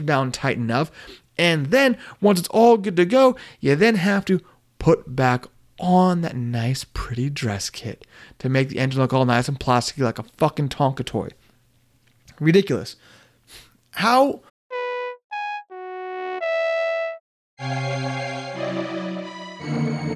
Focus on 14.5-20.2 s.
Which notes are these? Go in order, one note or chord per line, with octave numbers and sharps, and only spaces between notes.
B4
G#5
F#4
E5
C3 C#5 F5 G5 G#5 C7
F#3 E4 D5 D#5
B5
F2 D3 D#3 A#3 C#7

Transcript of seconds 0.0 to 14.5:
down tight enough, and then once it's all good to go, you then have to put back on that nice, pretty dress kit to make the engine look all nice and plasticky like a fucking Tonka toy. Ridiculous. How